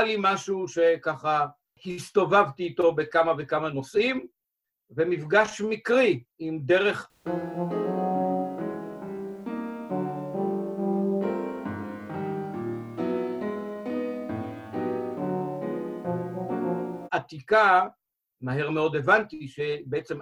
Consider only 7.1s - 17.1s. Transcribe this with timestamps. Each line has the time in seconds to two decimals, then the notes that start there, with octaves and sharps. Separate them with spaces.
7.26 E3 F3
7.55 F3
7.70 A3 C4 D#4 G#4
7.85 F#3
8.14 C#3
8.58 E3 G#3
9.02 G3
9.46 A#3 D#4
9.90 D3 F#3
10.34 F3 G3 A3
10.78 F3 G3
11.21 A3 C4 F4 A#4
11.65 G#2
12.09 D#3 G3
12.54 A#2
12.97 F#3 B3 E4
13.41 G#3
13.86 B3 D#4
14.29 A2
14.73 F#3 B3 D#4 G4
15.17 D3 F#3
15.61 F3 G#3 B3 D#4
16.04 B2 F3
16.34 F#3
16.49 F#3 A#3 D4 F#4
16.63 F3